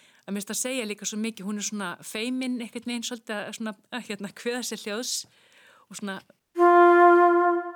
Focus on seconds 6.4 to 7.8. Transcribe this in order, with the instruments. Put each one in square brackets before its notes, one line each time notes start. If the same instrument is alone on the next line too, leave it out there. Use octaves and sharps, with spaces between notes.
[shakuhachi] F4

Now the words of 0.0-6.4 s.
að minnst að segja líka svo mikið, hún er svona feiminn einhvern veginn svolítið að hérna hviða sér hljóðs og svona